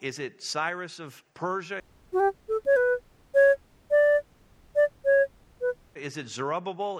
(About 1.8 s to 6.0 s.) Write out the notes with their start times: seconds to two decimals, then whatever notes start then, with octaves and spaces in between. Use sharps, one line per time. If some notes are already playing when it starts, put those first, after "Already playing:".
2.13 F#4
2.20 G4
2.49 A4
2.66 C#5
2.76 B4
3.34 C#5
3.91 D5
4.76 D5
5.05 C#5
5.61 B4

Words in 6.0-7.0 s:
Is it Zerubbabel?